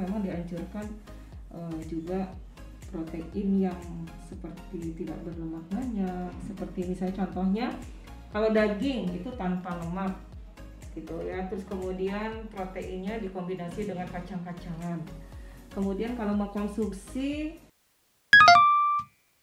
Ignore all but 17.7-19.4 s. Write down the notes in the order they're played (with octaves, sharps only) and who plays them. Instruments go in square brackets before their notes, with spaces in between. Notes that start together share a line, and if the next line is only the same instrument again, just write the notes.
[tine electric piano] G#6
D#6
F5
D6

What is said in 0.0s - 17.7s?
memang dianjurkan eh, juga protein yang seperti tidak berlemak banyak seperti misalnya contohnya kalau daging itu tanpa lemak gitu ya. Terus kemudian proteinnya dikombinasi dengan kacang-kacangan. Kemudian kalau mengkonsumsi